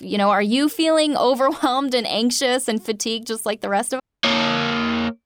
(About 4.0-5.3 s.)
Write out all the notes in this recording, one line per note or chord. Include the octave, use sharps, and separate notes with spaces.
A#3 C#5